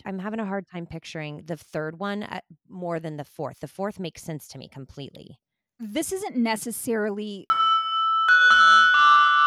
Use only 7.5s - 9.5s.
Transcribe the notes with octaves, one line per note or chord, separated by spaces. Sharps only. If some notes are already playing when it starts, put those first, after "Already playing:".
Already playing: E6
F#6
E6
D6
E6